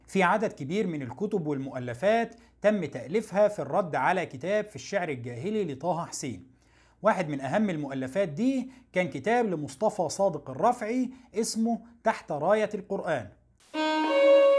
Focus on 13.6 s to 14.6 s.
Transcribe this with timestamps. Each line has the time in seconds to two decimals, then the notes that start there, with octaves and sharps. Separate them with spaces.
13.75 D#4
14.06 C#5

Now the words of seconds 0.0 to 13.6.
في عدد كبير من الكتب والمؤلفات تم تأليفها في الرد على كتاب في الشعر الجاهلي لطه حسين. واحد من أهم المؤلفات دي كان كتاب لمصطفى صادق الرفعي اسمه تحت راية القرآن.